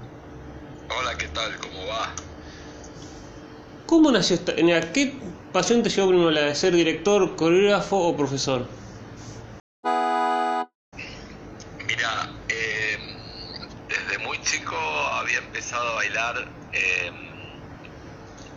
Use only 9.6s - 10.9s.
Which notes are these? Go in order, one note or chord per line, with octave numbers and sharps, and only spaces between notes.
B3 E4 G#4 B4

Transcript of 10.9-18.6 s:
Mira, eh, desde muy chico había empezado a bailar en